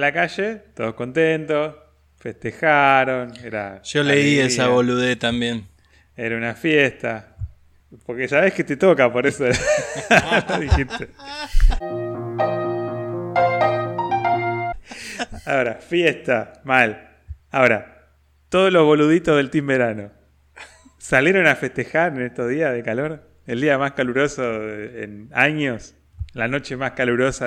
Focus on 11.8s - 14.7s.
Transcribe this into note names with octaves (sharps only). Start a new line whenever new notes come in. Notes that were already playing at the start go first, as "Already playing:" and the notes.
Already playing: F3 D#5 G5
A#2
A#2
F3 D#5 G5
A#2
A#2
F3
A#2 C5 F5
A#2 D#5 G5
F3
A#5
A#2 G5
F5 A#5
A#2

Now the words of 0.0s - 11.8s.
la calle, todos contentos, festejaron, era Yo leí alegría, esa boludez también. Era una fiesta. Porque sabes que te toca, por eso dijiste.